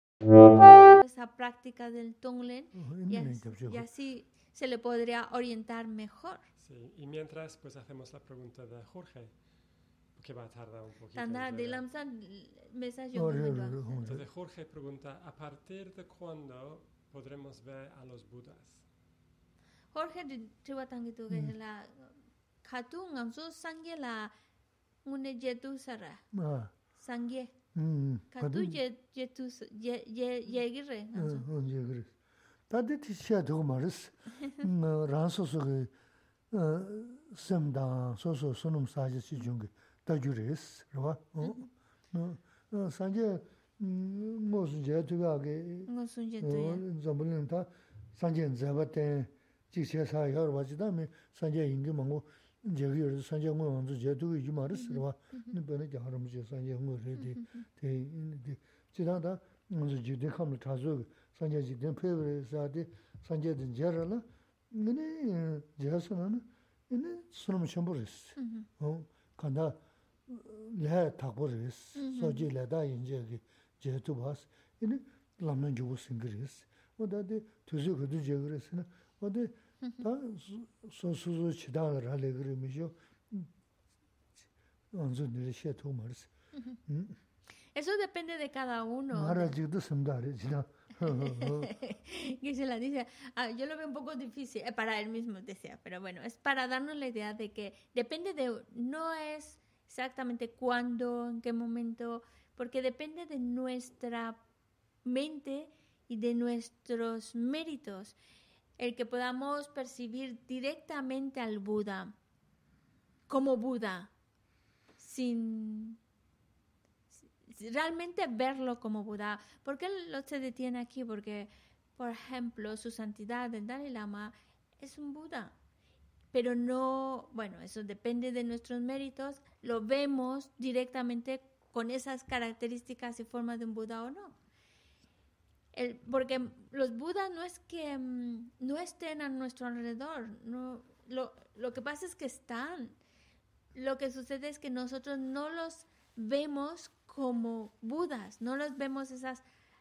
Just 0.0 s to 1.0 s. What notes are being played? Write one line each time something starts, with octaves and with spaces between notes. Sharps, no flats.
A2
G4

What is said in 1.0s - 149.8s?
esa práctica del Tonglen y, así, se le podría orientar mejor. Sí, y mientras pues hacemos la pregunta de Jorge, que va a tardar un poquito. Entonces Jorge pregunta, ¿a partir de cuándo podremos ver a los budas. Jorge triwa tangi tu ge mm. la khatu ngamso sangye la ngune je tu sara. Ma. Sangye. Mm. mm. khatu je je tu je je je ge re. 어 je ge. Ta de ti sha do maris. Ran so so ge ah, sem da so so sunum sa je si jung ge ta ju res. Ro. Mm-hmm. Oh, ah, sangye ngō sūn jē tuyā kē, ngō sūn jē tuyā, zambul nīm tā sāngyē nzāba tēn jīk sē sā yā rwa chī tā mē sāngyē yīngi māngu jē kī rā sāngyē ngō yā nzu jē tuyā yī mā rā sī rwa, nī bē nā kia rā mū jē sāngyē ngō rā tē, tē, chī tā tā ngō sū jī tē kham rā tā sū kē, sāngyē jī tē pē rā sā tē, sāngyē tē jē rā lā, ngē nē jē sā nā nā, ngē nē sū rā mū chēmbō rā sī, kāndā lē tā kō rā sī, sō jī lē tā yīn jē kē, ra le gre mi jo onzo ni she tu mars Eso depende de cada uno. De que se la dice, ah, yo lo veo un poco difícil, eh, para él mismo decía, pero bueno, es para darnos la idea de que depende de, no es exactamente cuándo, en qué momento, porque depende de nuestra mente y de nuestros méritos el que podamos percibir directamente al Buda como Buda sin realmente verlo como Buda. ¿Por qué lo se detiene aquí? Porque, por ejemplo, su santidad, el Dalai Lama, es un Buda. Pero no, bueno, eso depende de nuestros méritos, lo vemos directamente con esas características y formas de un Buda o no. porque los Budas no es que mm, no estén a nuestro alrededor, lo, lo que pasa es que están. Lo que sucede es que nosotros no los vemos como Budas, no los vemos esas